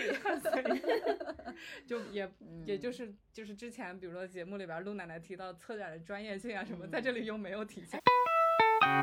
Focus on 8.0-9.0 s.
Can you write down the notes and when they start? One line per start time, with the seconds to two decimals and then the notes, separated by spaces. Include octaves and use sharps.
8.07 B4
8.26 E5
8.60 A4
8.82 C#3 F#4 G5 D#6